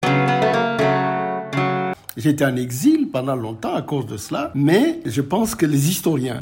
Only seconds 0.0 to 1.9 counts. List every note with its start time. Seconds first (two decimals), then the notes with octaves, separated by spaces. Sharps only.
0.03 C#3 F#3 B3
0.28 B3
0.42 A3
0.53 A#3
0.79 C#3 F#3 A3
1.53 C#3 F#3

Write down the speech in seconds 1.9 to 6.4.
J'étais en exil pendant longtemps à cause de cela, mais je pense que les historiens